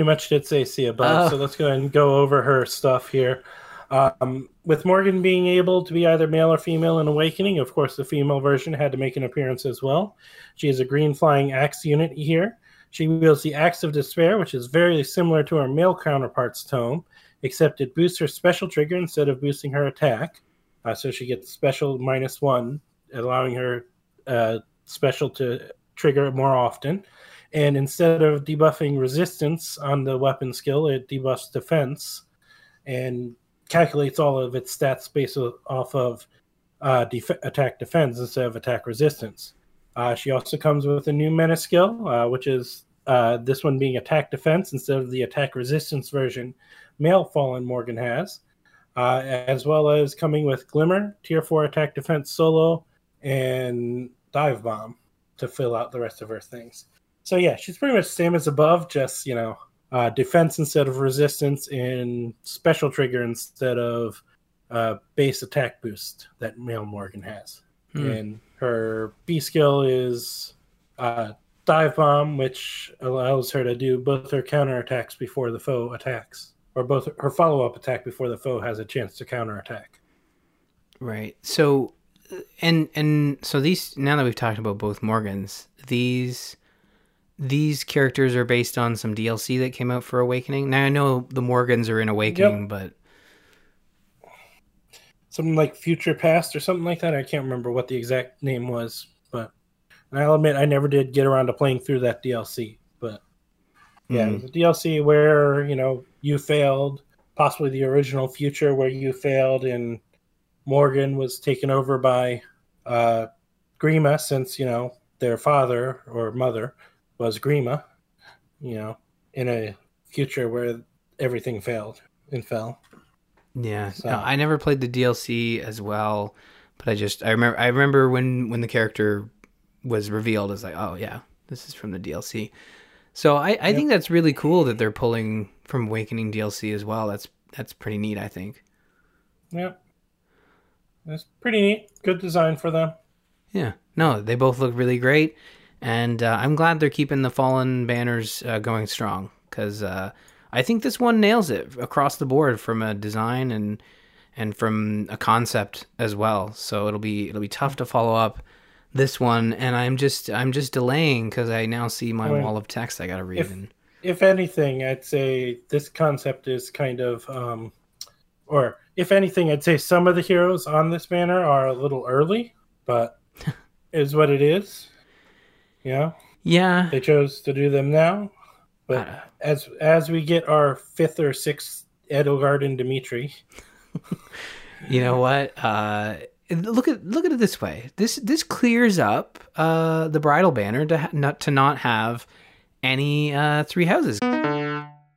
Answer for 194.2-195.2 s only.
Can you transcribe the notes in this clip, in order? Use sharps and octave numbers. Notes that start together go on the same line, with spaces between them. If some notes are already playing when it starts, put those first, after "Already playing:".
B3
D#4
D3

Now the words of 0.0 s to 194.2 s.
much did say see above, oh. so let's go ahead and go over her stuff here. Um, with Morgan being able to be either male or female in Awakening, of course, the female version had to make an appearance as well. She is a green flying axe unit here. She wields the Axe of Despair, which is very similar to her male counterpart's tome, except it boosts her special trigger instead of boosting her attack. Uh, so she gets special minus one, allowing her uh, special to trigger more often. And instead of debuffing resistance on the weapon skill, it debuffs defense. And calculates all of its stats based off of uh, def- attack defense instead of attack resistance. Uh, she also comes with a new menace skill, uh, which is uh, this one being attack defense instead of the attack resistance version male Fallen Morgan has, uh, as well as coming with Glimmer, Tier 4 attack defense solo, and Dive Bomb to fill out the rest of her things. So yeah, she's pretty much same as above, just you know uh, defense instead of resistance, and special trigger instead of uh, base attack boost that Male Morgan has. Hmm. And her B skill is uh, dive bomb, which allows her to do both her counter attacks before the foe attacks, or both her follow up attack before the foe has a chance to counter attack. Right. So, and and so these now that we've talked about both Morgans, these these characters are based on some DLC that came out for Awakening. Now I know the Morgans are in Awakening, Yep. but something like Future Past or something like that. I can't remember what the exact name was, but I'll admit I never did get around to playing through that DLC. But yeah, it was a DLC where you know you failed, possibly the original Future where you failed, and Morgan was taken over by uh, Grima since you know their father or mother was Grima. You know, in a future where everything failed and fell. Yeah, So- no, I never played the DLC as well, but I just I remember I remember when when the character was revealed, it's like, oh yeah, this is from the DLC. So I I think that's really cool that they're pulling from Awakening DLC as well. That's that's pretty neat. I think. Yep. That's pretty neat. Good design for them. Yeah, no, they both look really great, and uh, I'm glad they're keeping the Fallen banners uh, going strong because uh, I think this one nails it across the board from a design and and from a concept as well. So it'll be it'll be tough to follow up this one, and I'm just I'm just delaying because I now see my Well, wall of text I got to read. if- and If anything, I'd say this concept is kind of, um, or if anything, I'd say some of the heroes on this banner are a little early, but is what it is. Yeah, yeah, they chose to do them now, but Uh, as as we get our fifth or sixth Edelgard and Dimitri, You know what? Uh, look at look at it this way. This this clears up uh, the bridal banner to ha- not to not have any uh, three houses